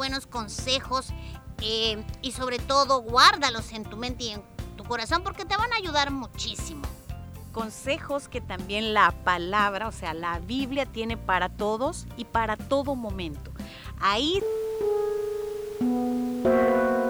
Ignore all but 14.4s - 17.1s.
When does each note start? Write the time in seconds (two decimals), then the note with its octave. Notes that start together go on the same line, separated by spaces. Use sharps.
14.41 A4
14.81 G#4
15.81 B3
16.45 A#3 F#4 C5 E5
16.68 B4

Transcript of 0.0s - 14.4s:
buenos consejos eh, y sobre todo guárdalos en tu mente y en tu corazón porque te van a ayudar muchísimo consejos que también la palabra, o sea, la Biblia tiene para todos y para todo momento. Ahí